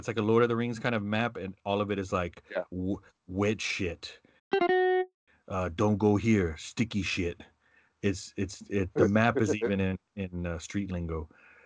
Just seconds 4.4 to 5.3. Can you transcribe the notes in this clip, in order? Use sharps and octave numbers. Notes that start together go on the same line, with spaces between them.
G4
F4
F#4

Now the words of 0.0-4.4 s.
It's like a Lord of the Rings kind of map, and all of it is like Yeah. w- wet shit.